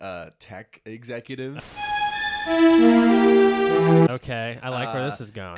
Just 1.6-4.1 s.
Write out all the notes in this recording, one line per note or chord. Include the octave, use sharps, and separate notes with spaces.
G#5
A6
E4
A#3
G4
E3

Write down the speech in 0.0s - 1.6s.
uh, tech executives.